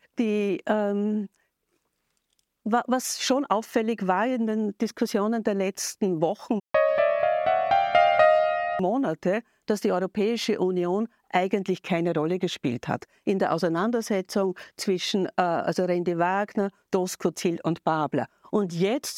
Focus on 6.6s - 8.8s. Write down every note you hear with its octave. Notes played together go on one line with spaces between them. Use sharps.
C#5 D#5
D5 E5
D#5 F5
E5 F#5
F5 G5
D#5 F5
D#5 F5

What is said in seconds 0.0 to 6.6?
die ähm, was schon auffällig war in den Diskussionen der letzten Wochen,